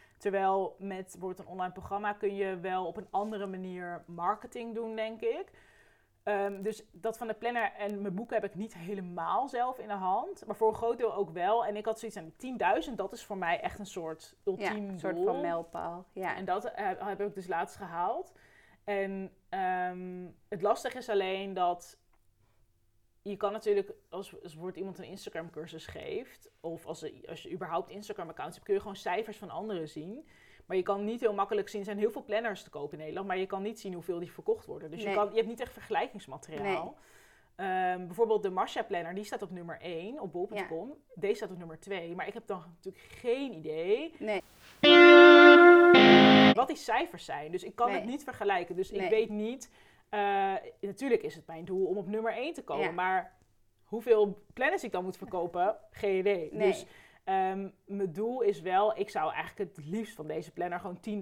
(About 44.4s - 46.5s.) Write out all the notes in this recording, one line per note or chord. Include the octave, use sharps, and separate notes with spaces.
D4 F4
G#3 C4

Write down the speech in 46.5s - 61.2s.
wat die cijfers zijn. Dus ik kan Nee. het niet vergelijken. Dus Nee. ik weet niet. eh, natuurlijk is het mijn doel om op nummer 1 te komen. Ja. Maar hoeveel planners ik dan moet verkopen, geen idee. Nee. Dus ehm, mijn doel is wel, ik zou eigenlijk het liefst van deze planner gewoon